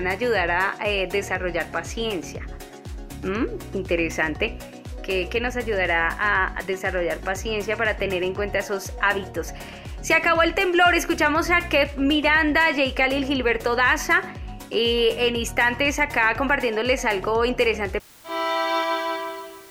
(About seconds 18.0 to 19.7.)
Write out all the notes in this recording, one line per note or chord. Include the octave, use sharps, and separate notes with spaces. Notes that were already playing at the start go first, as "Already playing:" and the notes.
E4 G4